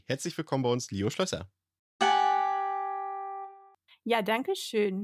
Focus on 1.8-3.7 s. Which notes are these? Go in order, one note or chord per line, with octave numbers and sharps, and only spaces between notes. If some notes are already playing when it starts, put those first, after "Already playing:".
G4 F#5 G#5 A5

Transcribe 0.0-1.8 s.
Herzlich willkommen bei uns, Leo Schlösser.